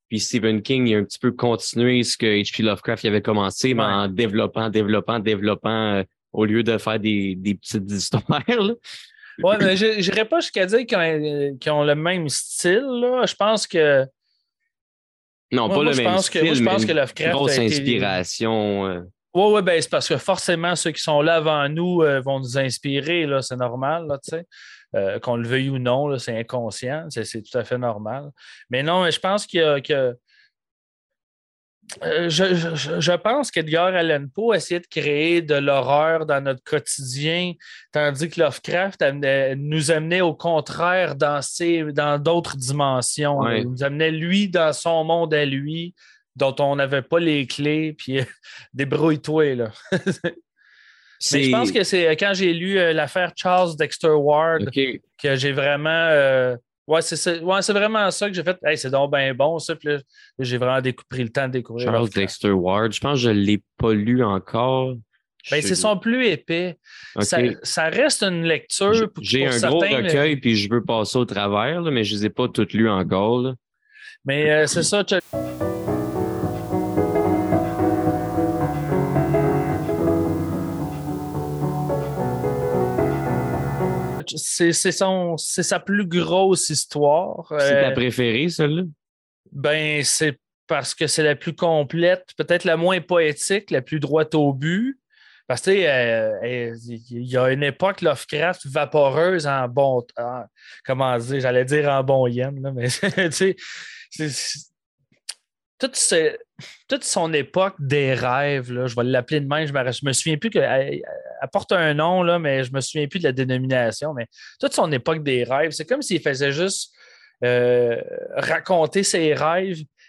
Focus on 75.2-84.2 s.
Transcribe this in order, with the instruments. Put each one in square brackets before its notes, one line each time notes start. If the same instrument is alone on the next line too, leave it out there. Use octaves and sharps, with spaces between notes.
[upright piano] B1 C#5 E5
A2 F#3 B4 D5
B1 E4 G#4
A2 F#3 F#4 A4
A1
G#2 F#3
A1 G#4 B4
E4 G#4
G#2 F#3
E4
A1 E4
G#2 E3 F#4
A1
G#2 E3
D2
C#3 F#3
D2 E4
E4 G#4
C#3 F#3
F#4
G#1
E4 G#4
F#2 E3
E4 G#4
G#1
F#2 E3
D2
D3 F#3
D2 F#4 A4
D3 F#3
C#2 A4 C#5
B2 F#3
C#2 G#4 B4
G#4 B4
B2 F#3
F#4
C#2 E4 G#4
B2 F#3
C#2
B2 F#3